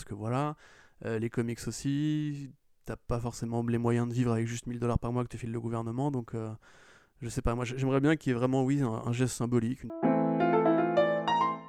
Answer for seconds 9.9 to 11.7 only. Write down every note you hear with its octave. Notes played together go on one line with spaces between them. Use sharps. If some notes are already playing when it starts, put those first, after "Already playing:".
Already playing: E4
E3 A3 C4
F4
A4
E4
F4
D5
A#5
C6